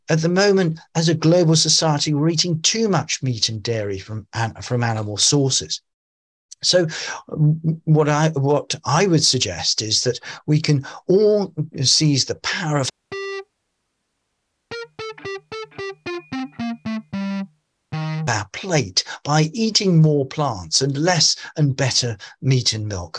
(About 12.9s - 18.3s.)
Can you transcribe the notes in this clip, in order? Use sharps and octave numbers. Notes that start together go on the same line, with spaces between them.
G4
A#4
A4
G4
A4
G4
F4
C4
A#3
A3
G3
D#3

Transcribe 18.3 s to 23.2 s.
our plate by eating more plants and less and better meat and milk.